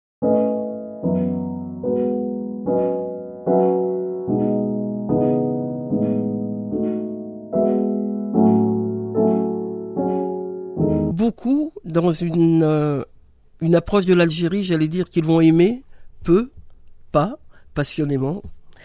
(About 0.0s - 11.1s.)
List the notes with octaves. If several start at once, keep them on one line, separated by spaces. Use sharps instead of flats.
A3 C#4 E4 B4 D#5
F#2 E3 B3 E4 B4
G#3 B3 F#4 B4
F#3 C#4 F#4 B4 D#5
F#3 C#4 F#4 B4 E5
B2 G#3 D#4
C#3 E3 B3 D#4
A2 E3 G#3 B3 D#4
A3 D#4 F#4
G#3 B3 F#4 B4 E5
A2 F#3 A3 C#4 E4
F#3 A3 C#4 E4 A4
F#3 C#4 G#4 C#5
E2 D#3 G#3 D#4 A4